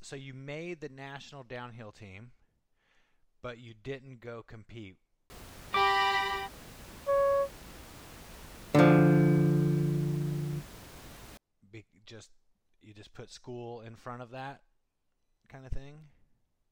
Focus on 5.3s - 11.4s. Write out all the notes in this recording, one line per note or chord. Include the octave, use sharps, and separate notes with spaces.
G4 B5 D6 A#6
C#5
D3 F3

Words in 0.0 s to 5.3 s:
So you made the national downhill team, but you didn't go compete.